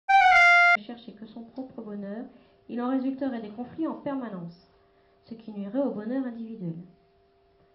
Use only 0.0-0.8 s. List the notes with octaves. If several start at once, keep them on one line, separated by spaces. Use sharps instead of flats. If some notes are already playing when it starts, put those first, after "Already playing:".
G5
F#5
F5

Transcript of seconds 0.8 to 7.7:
cherchait que son propre bonheur, il en résulterait des conflits en permanence, ce qui nuirait au bonheur individuel.